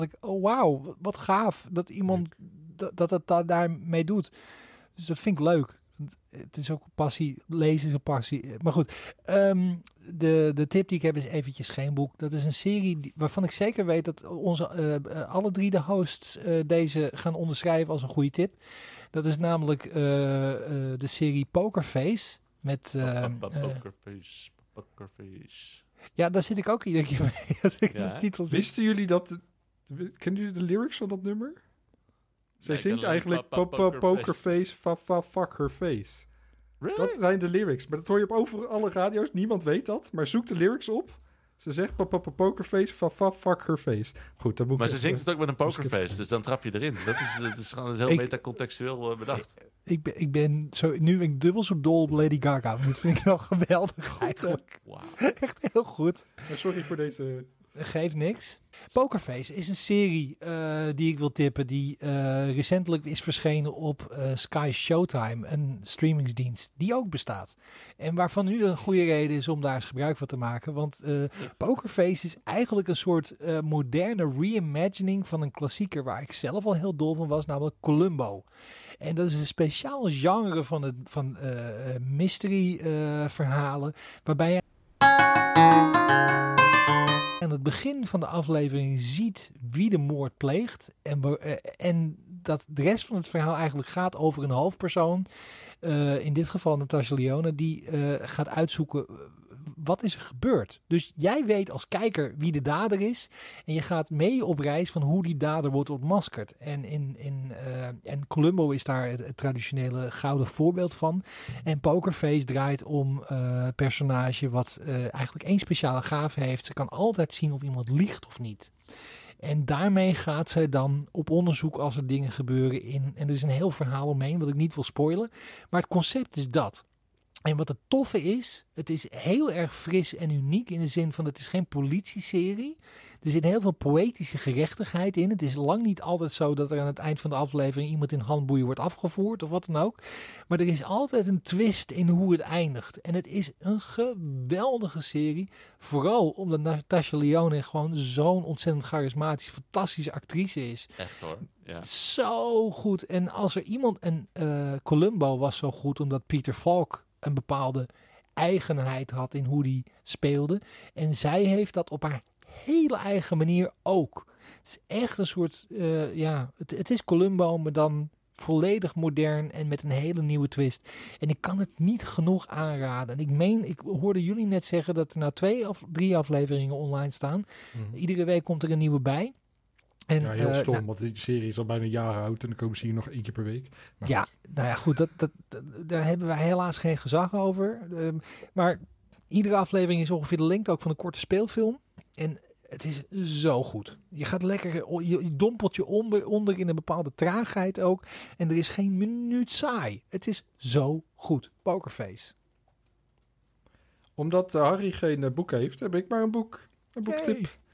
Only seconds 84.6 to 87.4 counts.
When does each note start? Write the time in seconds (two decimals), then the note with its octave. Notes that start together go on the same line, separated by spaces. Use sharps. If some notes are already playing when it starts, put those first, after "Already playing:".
85.01 C#4
85.19 F#4
85.35 F#4
85.56 E3
85.71 D#4
85.94 F4
86.08 C#3
86.28 F#4
86.58 C5
86.73 D5
86.87 D3
87.07 D#5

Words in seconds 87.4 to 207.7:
aan het begin van de aflevering ziet wie de moord pleegt. En, en dat de rest van het verhaal eigenlijk gaat over een hoofdpersoon. eh, in dit geval Natasha Leone. Die eh, gaat uitzoeken eh, wat is er gebeurd. Dus jij weet als kijker wie de dader is. En je gaat mee op reis van hoe die dader wordt ontmaskerd. En, in, in, eh, en Columbo is daar het, traditionele gouden voorbeeld van. En Pokerface draait om eh personage wat eh, eigenlijk één speciale gave heeft. Ze kan altijd zien of iemand liegt of niet. En daarmee gaat zij dan op onderzoek als er dingen gebeuren in. En er is een heel verhaal omheen wat ik niet wil spoilen. Maar het concept is dat. En wat het toffe is, het is heel erg fris en uniek in de zin van het is geen politieserie. Er zit heel veel poëtische gerechtigheid in. Het is lang niet altijd zo dat er aan het eind van de aflevering iemand in handboeien wordt afgevoerd of wat dan ook. Maar er is altijd een twist in hoe het eindigt. En het is een geweldige serie. Vooral omdat Natasha Leone gewoon zo'n ontzettend charismatische, fantastische actrice is. Echt hoor. Ja. Zo goed. En als er iemand. En eh, Columbo was zo goed omdat Peter Falk een bepaalde eigenheid had in hoe die speelde. En zij heeft dat op haar hele eigen manier ook. Het is echt een soort. eh, ja, het, het is Columbo, maar dan volledig modern en met een hele nieuwe twist. En ik kan het niet genoeg aanraden. En ik meen, ik hoorde jullie net zeggen dat er nou twee of drie afleveringen online staan. Iedere week komt er een nieuwe bij. En, ja, heel eh, stom, nou, want die serie is al bijna jaar oud en dan komen ze hier nog één keer per week. Maar ja, goed. nou ja, goed, dat, dat, dat- daar hebben wij helaas geen gezag over. Ehm, maar iedere aflevering is ongeveer de lengte ook van een korte speelfilm. En het is zo goed. Je gaat lekker, je, je dompelt je onder, onder in een bepaalde traagheid ook. En er is geen minuut saai. Het is zo goed. Pokerface. Omdat eh, Harry geen eh, boek heeft, heb ik maar een boek. Een boektip.